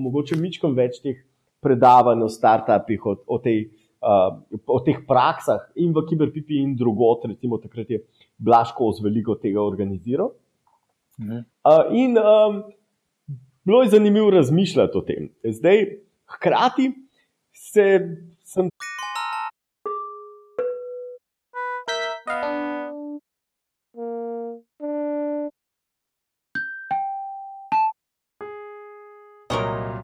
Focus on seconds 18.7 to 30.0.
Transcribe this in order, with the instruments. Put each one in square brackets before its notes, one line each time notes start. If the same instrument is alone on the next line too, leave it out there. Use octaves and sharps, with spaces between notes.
[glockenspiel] D6 F#6 A#6 C#7 D#7
G#5 C6
A5 A#5 E6 F6
A5
[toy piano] G#4
B4
[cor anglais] B4
[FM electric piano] A#4 G6 B6 [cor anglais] E5
[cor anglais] B3 [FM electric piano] D#5 F5
[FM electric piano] D4
[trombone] A#3
D4
[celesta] G6
G5
A5
[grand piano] G#4
[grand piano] C2 A#2 F#3 [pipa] A#4 C#5 D#5